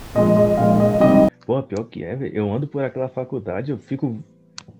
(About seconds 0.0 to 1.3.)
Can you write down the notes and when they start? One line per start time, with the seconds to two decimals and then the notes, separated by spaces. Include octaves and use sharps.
0.15 A#2 F3 G#3 D#5
0.37 D#5
0.57 A#2 F3 G#3 F5
0.80 D#5
1.00 C3 D#3 G3 D#5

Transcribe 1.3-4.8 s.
Pô, pior que é, velho. Eu ando por aquela faculdade, eu fico.